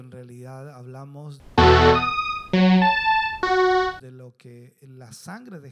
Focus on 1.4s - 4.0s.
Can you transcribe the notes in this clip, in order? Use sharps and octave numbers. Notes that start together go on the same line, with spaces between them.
E2 B2 F#4 A4
D#6
F#3
A5
F#4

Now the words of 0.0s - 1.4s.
en realidad hablamos